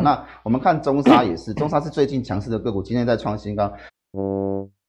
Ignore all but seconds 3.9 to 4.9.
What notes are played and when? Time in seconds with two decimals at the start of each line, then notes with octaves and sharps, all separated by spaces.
4.15 G2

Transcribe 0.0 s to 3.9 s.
那我们看中沙也是，中沙是最近强势的个股，今天在创新高。